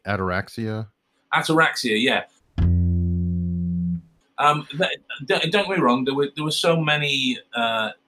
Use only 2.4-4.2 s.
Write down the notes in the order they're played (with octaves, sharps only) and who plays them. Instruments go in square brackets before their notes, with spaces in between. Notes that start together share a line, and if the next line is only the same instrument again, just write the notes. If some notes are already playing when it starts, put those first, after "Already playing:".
[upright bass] F2 F3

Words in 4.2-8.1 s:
Um, don't get me wrong. There were there were so many uh,